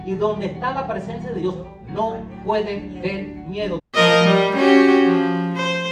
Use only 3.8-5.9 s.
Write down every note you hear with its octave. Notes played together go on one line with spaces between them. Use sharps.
F3 A#4 D#5
G3
C#4 F#4 G4
F3
C5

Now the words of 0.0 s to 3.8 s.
Y donde está la presencia de Dios, no puede ver miedo.